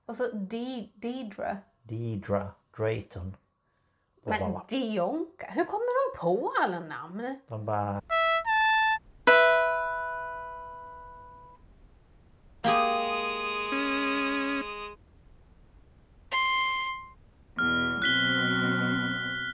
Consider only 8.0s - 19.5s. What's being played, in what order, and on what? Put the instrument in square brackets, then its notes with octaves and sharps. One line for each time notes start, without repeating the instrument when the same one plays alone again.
[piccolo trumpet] E5
A5
[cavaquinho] B4 E5
[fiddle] G#3 D#6 [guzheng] A#3 G4 G#4
[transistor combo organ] C#4
[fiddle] C6
[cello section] E2 B2 [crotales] F6
[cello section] B2 F#3 C4 [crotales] F#6 B6 G7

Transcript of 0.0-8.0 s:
Och så Di, Didra. Deidra Drayton. Och Men bara- Dionka, hur kommer de på alla namn? De bara...